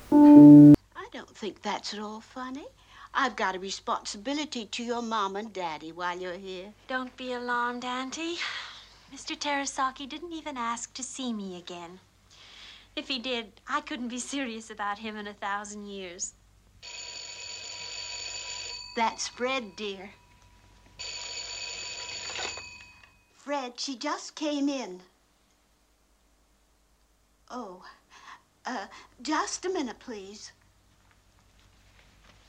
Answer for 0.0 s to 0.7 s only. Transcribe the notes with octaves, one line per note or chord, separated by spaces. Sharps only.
D4
D3